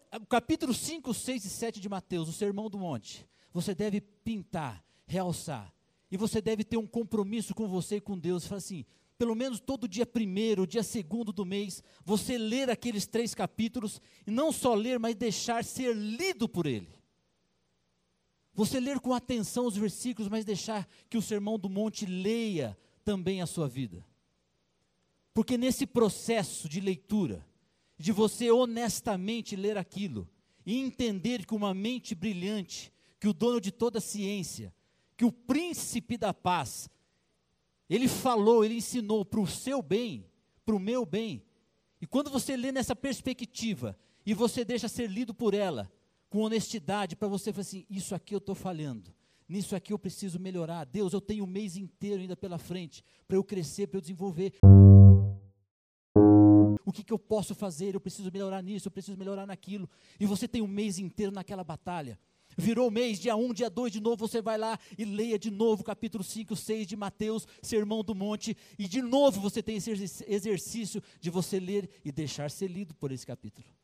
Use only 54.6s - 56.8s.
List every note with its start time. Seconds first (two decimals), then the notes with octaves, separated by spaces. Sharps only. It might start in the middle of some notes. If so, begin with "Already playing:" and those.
54.63 G2
56.16 G#2